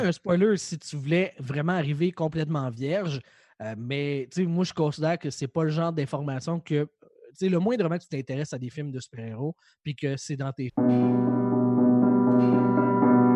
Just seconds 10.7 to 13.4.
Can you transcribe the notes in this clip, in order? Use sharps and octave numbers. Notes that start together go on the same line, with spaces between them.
B2
G3
G3
B2
B2
G3
B2
G3
G3
B2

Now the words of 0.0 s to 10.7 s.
un spoiler si tu voulais vraiment arriver complètement vierge. Euh, mais, tu sais, moi, je considère que c'est pas le genre d'information que. Le moindrement que tu t'intéresses à des films de super-héros, puis que c'est dans tes